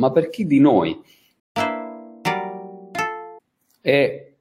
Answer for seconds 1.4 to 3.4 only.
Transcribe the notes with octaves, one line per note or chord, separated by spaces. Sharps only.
A#3 D4 E4 B4 C5
F#3 G3 A#4 D5
F4 A4